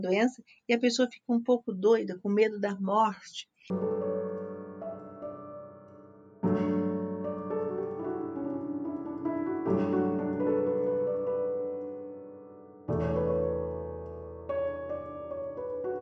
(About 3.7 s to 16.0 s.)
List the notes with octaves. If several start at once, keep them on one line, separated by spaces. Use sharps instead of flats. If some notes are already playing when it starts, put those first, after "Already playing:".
Already playing: G2 F#3 A3 G4 B4
A4
C#5
E5
D5
G2 F#3 A3
D5
A4
F#4
G4
E4
F#4
C#4
D4
E4
D4
E4
F#4
G2 F#3 A3 G4
F#4
D4
B4
A4
B4
B4
D5
B4
E2 B2 A3 D5
C#5
B4
C#5
C#5
D5
C#5
B4
F#4